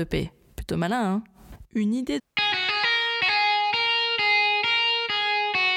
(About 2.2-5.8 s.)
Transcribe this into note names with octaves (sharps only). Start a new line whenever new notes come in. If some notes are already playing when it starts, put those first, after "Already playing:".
G#4
F#4
G#4
A#4
F#4
G#4
A#4
G#4
A#4
G#4
F#4